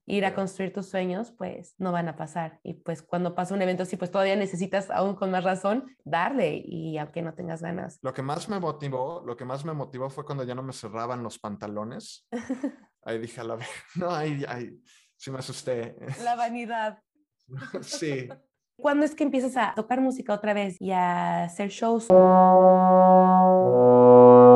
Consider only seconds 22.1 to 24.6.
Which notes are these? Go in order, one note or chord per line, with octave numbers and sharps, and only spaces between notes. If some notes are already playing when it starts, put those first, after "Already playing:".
Already playing: F#3
F#3
B2